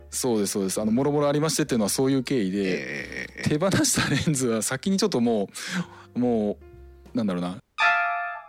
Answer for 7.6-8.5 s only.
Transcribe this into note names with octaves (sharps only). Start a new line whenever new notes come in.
E5 F5 G#5 A5 D6 D#6